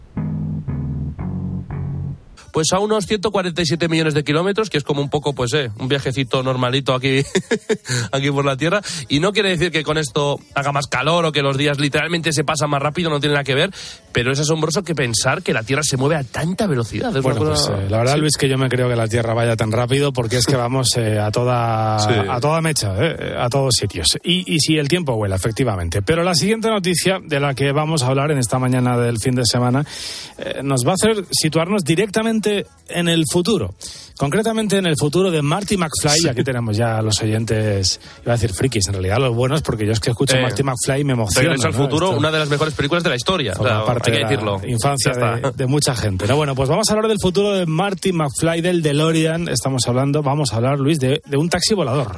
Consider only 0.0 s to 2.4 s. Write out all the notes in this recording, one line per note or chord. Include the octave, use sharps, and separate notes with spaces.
F#2 D#3 G#3 B3
D#2 C#3 G#3 B3
F#1 F#2 F3
F#1 F2 C#3